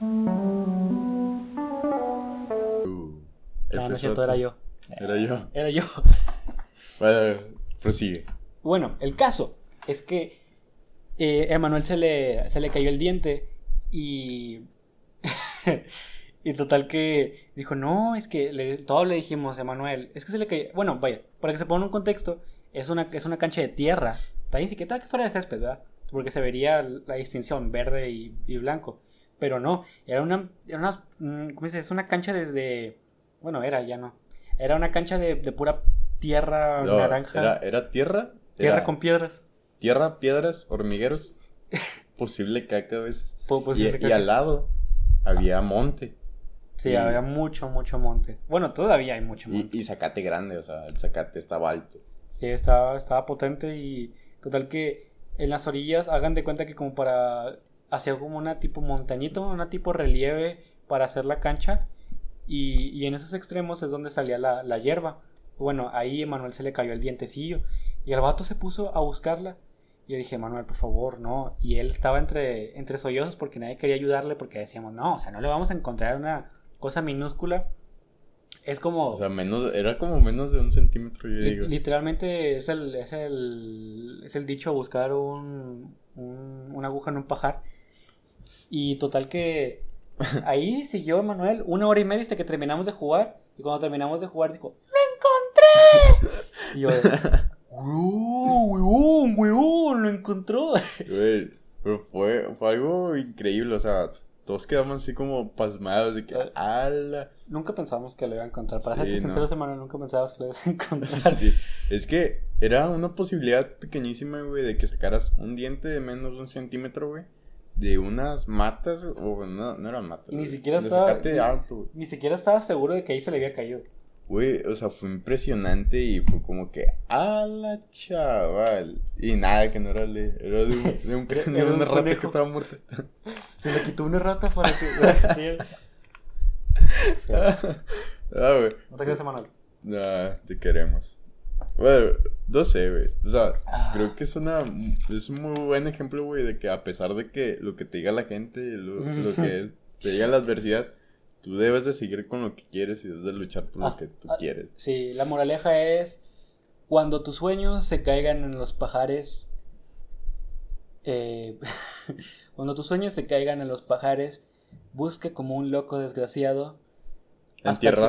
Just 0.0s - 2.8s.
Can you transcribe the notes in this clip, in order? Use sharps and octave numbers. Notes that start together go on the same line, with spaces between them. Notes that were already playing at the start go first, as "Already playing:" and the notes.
Already playing: A3
F#3
G3
F#3
B3
D4
C#4
D4
C#4
B3
A3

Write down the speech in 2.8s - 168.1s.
No, no F es cierto, era yo. Era yo. Era yo. Bueno, prosigue. Bueno, el caso es que eh, a Emanuel se le, se le cayó el diente y. y total que dijo: No, es que le, todos le dijimos a Emanuel: Es que se le cayó. Bueno, vaya, para que se ponga un contexto, es una, es una cancha de tierra. Está ahí, sí que fuera de césped, ¿verdad? Porque se vería la distinción verde y, y blanco. Pero no, era una. Era una mm, ¿Cómo dice? Es una cancha desde. Bueno, era, ya no. Era una cancha de, de pura tierra No, naranja. Era, era tierra. Tierra era con piedras. Tierra, piedras, hormigueros. posible caca a veces. Y, al lado había monte. Sí, y- había mucho, mucho monte. Bueno, todavía hay mucho Y, monte. y zacate grande, o sea, el zacate estaba alto. Sí, estaba, estaba potente y total que en las orillas hagan de cuenta que como para hacía como una tipo montañita, una tipo relieve para hacer la cancha. Y, y en esos extremos es donde salía la, la hierba. Bueno, ahí a Manuel se le cayó el dientecillo. Y el vato se puso a buscarla. Y yo dije, Manuel, por favor, no. Y él estaba entre, entre sollozos porque nadie quería ayudarle porque decíamos, no, o sea, no le vamos a encontrar una cosa minúscula. Es como... O sea, menos, era como menos de un centímetro, yo li- digo. literalmente es el, es el, es el dicho buscar un, un- una aguja en un pajar. Y total que ahí siguió Manuel una hora y media hasta que terminamos de jugar. Y cuando terminamos de jugar dijo, ¡Lo encontré! Y yo, ¡Weón, weón, weón! ¡Lo encontró! Güey, pero fue, fue algo increíble, o sea, todos quedamos así como pasmados de que, Eh. ala. Nunca pensamos que lo iba a encontrar. Para Sí, serte no. sincero, Manuel, nunca pensabas que lo ibas a encontrar. Sí, es que era una posibilidad pequeñísima, güey, de que sacaras un diente de menos de un centímetro, güey, de unas matas, o no, no eran matas. Y ni siquiera estaba- ni- alto. Ni siquiera estaba seguro de que ahí se le había caído. Güey, o sea, fue impresionante y fue como que, ala, chaval. Y nada, que no era de, era de un, de un, de una rata conejo. que estaba muerta. Se le quitó una rata para que. Sí. ah, güey. No te creas, Manuel. Nah, te queremos. Bueno, no sé, güey. O sea, Ah. creo que es una es un muy buen ejemplo, güey, de que a pesar de que lo que te diga la gente, lo, lo que te diga la adversidad, tú debes de seguir con lo que quieres y debes de luchar por lo Ah, que tú ah. quieres. Sí, la moraleja es: cuando tus sueños se caigan en los pajares. eh, cuando tus sueños se caigan en los pajares, busca como un loco desgraciado. que-